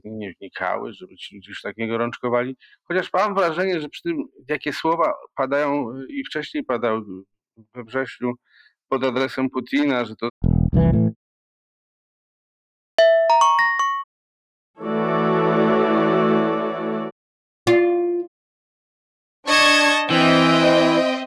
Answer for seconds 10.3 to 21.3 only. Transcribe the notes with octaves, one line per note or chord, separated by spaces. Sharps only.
E1
F1 C2 G#2 E3
A2 E3
E5
A#5
C#6
A#6
C#6
E3 A3 F#4 A4 C#5 D5
F4
D4 D#5 A5 C#6 G#6
E3 C4 D#5 E5 G5